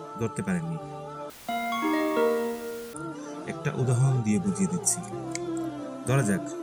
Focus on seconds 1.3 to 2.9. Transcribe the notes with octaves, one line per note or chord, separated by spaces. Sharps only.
A#3 F5
C#6
D#4 G4
D#5
A#3 A#4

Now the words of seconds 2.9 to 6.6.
একটা উদাহরণ দিয়ে বুঝিয়ে দিচ্ছি। ধরা যাক,